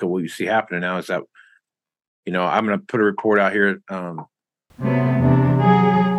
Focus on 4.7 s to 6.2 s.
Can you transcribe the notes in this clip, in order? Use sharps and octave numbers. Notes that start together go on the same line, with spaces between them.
C3 F#3 A3 B3
E2 C3 D4
F#3 G#4